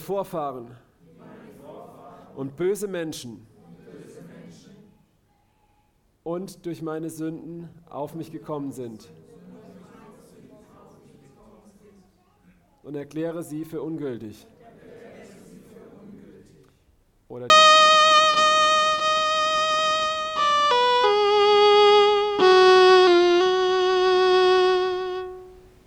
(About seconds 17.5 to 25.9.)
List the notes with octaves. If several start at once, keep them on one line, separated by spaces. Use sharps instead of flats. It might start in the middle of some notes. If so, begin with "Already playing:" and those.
Already playing: D#5
D#5
D#5
D5
B4
G#4
F#4
F4
F#4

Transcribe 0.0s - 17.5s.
Vorfahren und böse Menschen und durch meine Sünden auf mich gekommen sind. und erkläre sie für ungültig. Oder